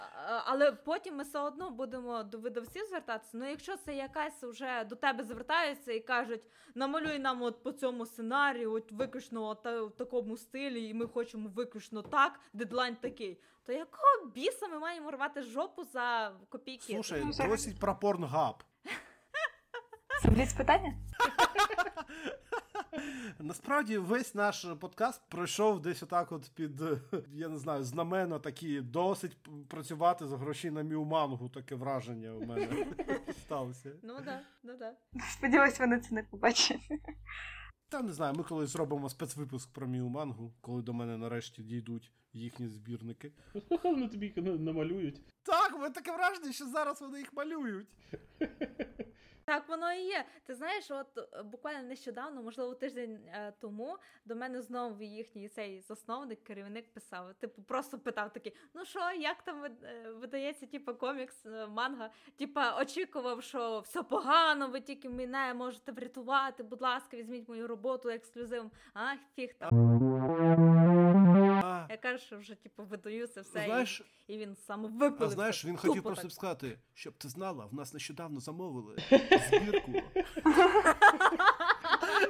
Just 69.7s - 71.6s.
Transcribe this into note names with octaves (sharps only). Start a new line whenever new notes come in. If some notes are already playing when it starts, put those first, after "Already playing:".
A#2
C3
E3
E3
F3
G3
F3
G3